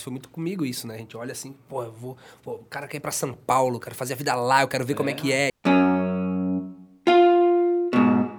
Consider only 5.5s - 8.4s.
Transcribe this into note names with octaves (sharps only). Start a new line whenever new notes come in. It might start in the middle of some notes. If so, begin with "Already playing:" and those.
F#2 C#4
F4 F5
G#2 B2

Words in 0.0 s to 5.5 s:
Foi muito comigo isso, né? A gente olha assim, pô, eu vou, pô, o cara quer ir pra São Paulo, eu quero fazer a vida lá, eu quero ver como é que é.